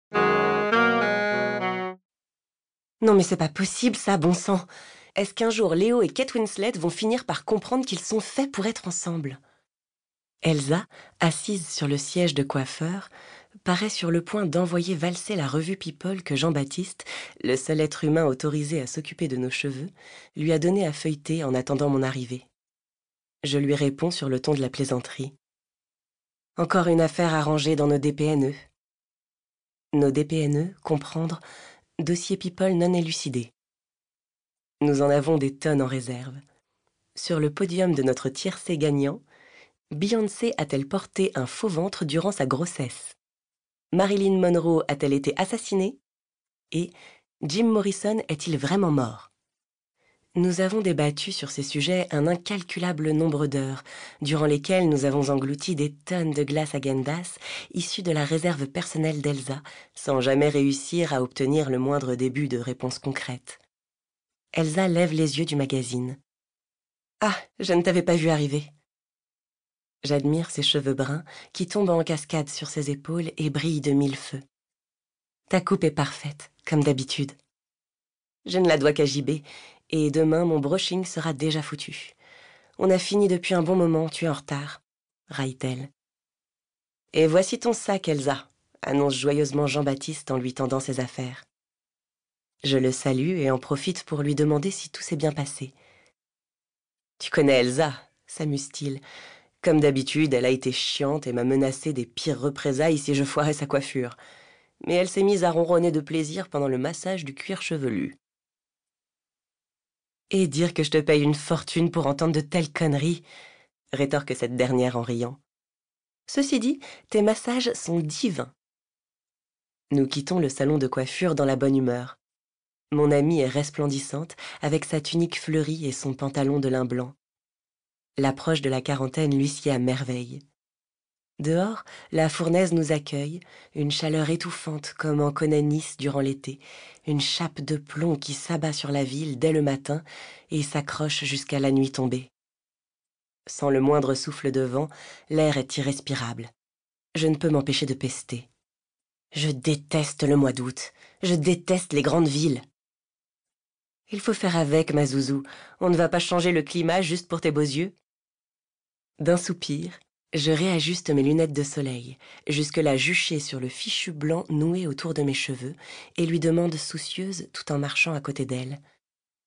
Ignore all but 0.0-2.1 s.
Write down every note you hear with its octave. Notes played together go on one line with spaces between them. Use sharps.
F#2 D#3 F#3 G#3
B2 F#3 A#3
G#3
B2 F#3
F#3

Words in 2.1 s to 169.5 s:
Non mais c'est pas possible ça, bon sang. Est-ce qu'un jour Léo et Kate Winslet vont finir par comprendre qu'ils sont faits pour être ensemble? Elsa, assise sur le siège de coiffeur, paraît sur le point d'envoyer valser la revue People que Jean-Baptiste, le seul être humain autorisé à s'occuper de nos cheveux, lui a donné à feuilleter en attendant mon arrivée. Je lui réponds sur le ton de la plaisanterie. Encore une affaire arrangée dans nos DPNE. Nos DPNE, comprendre, dossier People non élucidé. Nous en avons des tonnes en réserve. Sur le podium de notre tiercé gagnant, Beyoncé a-t-elle porté un faux ventre durant sa grossesse? Marilyn Monroe a-t-elle été assassinée? Et Jim Morrison est-il vraiment mort? Nous avons débattu sur ces sujets un incalculable nombre d'heures, durant lesquelles nous avons englouti des tonnes de glace à Gendas issues de la réserve personnelle d'Elsa, sans jamais réussir à obtenir le moindre début de réponse concrète. Elsa lève les yeux du magazine. Ah, je ne t'avais pas vu arriver. J'admire ses cheveux bruns qui tombent en cascade sur ses épaules et brillent de mille feux. Ta coupe est parfaite, comme d'habitude. Je ne la dois qu'à JB, et demain mon brushing sera déjà foutu. On a fini depuis un bon moment, tu es en retard, raille-t-elle. Et voici ton sac, Elsa, annonce joyeusement Jean-Baptiste en lui tendant ses affaires. Je le salue et en profite pour lui demander si tout s'est bien passé. Tu connais Elsa, s'amuse-t-il. Comme d'habitude, elle a été chiante et m'a menacé des pires représailles si je foirais sa coiffure. Mais elle s'est mise à ronronner de plaisir pendant le massage du cuir chevelu. Et dire que je te paye une fortune pour entendre de telles conneries, rétorque cette dernière en riant. Ceci dit, tes massages sont divins. Nous quittons le salon de coiffure dans la bonne humeur. Mon amie est resplendissante, avec sa tunique fleurie et son pantalon de lin blanc. L'approche de la quarantaine lui sied à merveille. Dehors, la fournaise nous accueille, une chaleur étouffante comme en connaît Nice durant l'été, une chape de plomb qui s'abat sur la ville dès le matin et s'accroche jusqu'à la nuit tombée. Sans le moindre souffle de vent, l'air est irrespirable. Je ne peux m'empêcher de pester. Je déteste le mois d'août, je déteste les grandes villes. Il faut faire avec, ma zouzou, on ne va pas changer le climat juste pour tes beaux yeux. D'un soupir, je réajuste mes lunettes de soleil, jusque-là juchées sur le fichu blanc noué autour de mes cheveux, et lui demande soucieuse tout en marchant à côté d'elle.